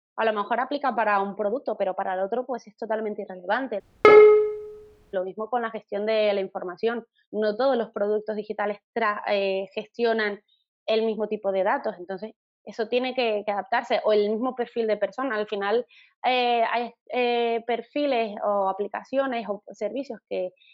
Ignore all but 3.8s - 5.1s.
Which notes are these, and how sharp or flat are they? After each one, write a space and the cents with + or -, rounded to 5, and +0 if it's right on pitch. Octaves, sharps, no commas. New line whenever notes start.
G#4 +35